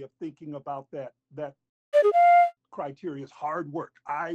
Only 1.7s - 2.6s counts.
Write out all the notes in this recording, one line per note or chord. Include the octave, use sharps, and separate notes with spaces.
D5
G#4
F5